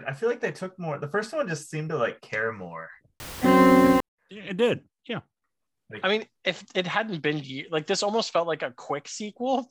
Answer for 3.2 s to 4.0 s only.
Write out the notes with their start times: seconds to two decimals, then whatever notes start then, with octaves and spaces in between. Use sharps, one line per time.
3.44 F#2 C4